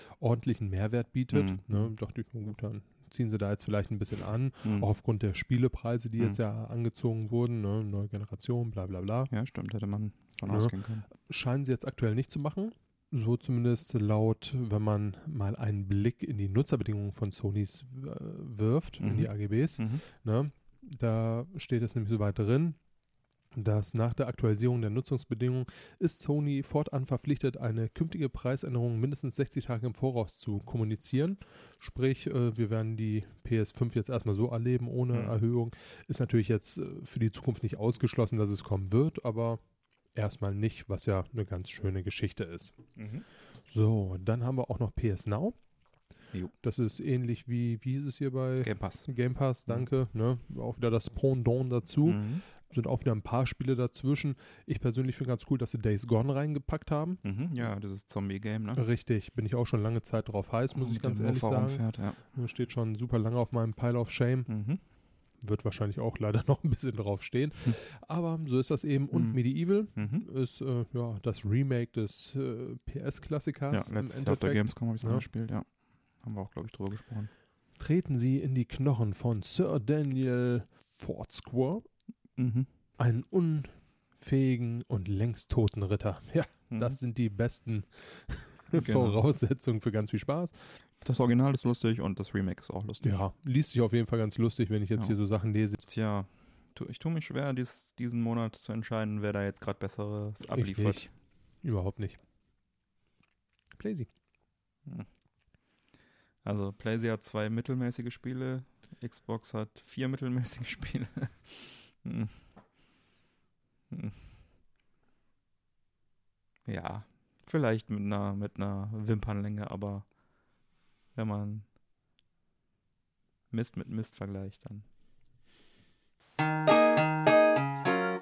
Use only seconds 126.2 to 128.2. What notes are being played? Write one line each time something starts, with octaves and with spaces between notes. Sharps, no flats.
D#3
A#3 D#4 G#4 D#5
D#3
A#3 D#4 G#4 D#5
C#3
F#3 C#4 F4 A#4